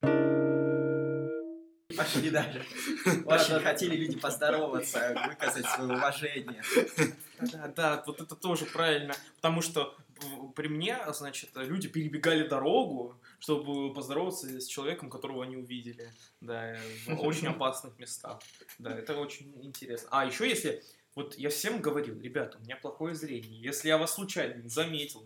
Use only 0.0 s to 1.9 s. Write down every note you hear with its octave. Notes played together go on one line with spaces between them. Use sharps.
C#3 D4 E4 A#4 D#5